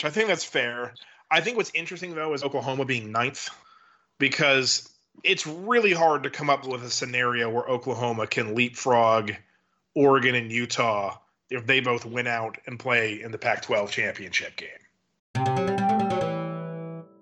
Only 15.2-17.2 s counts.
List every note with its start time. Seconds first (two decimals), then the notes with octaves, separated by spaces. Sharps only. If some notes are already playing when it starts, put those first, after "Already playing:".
15.35 C3
15.46 C3
15.56 F#3
15.67 G3
15.78 G3
15.89 A3
15.99 G3
16.10 F#3
16.21 E3